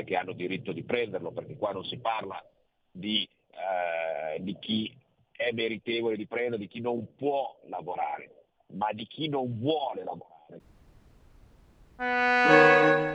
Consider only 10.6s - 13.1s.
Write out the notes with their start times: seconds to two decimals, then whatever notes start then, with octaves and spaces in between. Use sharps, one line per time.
12.01 B3
12.47 D#3 C#5